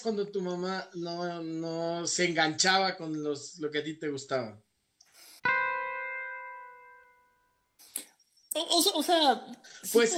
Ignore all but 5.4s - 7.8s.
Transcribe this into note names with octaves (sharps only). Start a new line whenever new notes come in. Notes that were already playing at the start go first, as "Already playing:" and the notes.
B4 C5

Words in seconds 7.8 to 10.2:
O, sea, pues